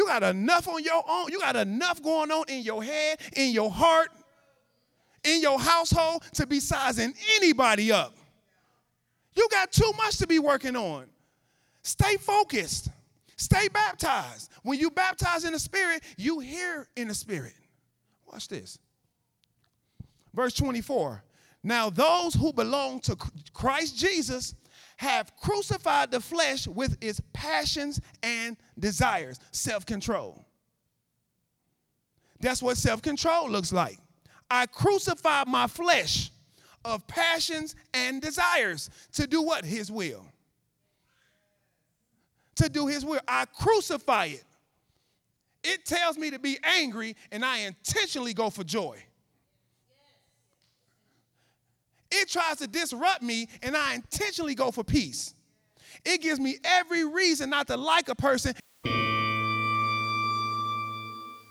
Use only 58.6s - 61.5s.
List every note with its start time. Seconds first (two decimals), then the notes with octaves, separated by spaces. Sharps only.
58.85 A2 D6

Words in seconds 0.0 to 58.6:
got enough on your own, you got enough going on in your head, in your heart, in your household to be sizing anybody up. You got too much to be working on. Stay focused. Stay baptized. When you baptize in the spirit, you hear in the spirit. Watch this. Verse 24. Now, those who belong to Christ Jesus have crucified the flesh with its passions and desires, self control. That's what self control looks like. I crucify my flesh of passions and desires to do what? His will. To do His will. I crucify it. It tells me to be angry, and I intentionally go for joy. It tries to disrupt me, and I intentionally go for peace. It gives me every reason not to like a person,